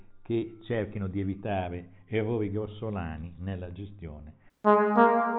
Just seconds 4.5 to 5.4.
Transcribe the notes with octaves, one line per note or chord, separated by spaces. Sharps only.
G#3
A#3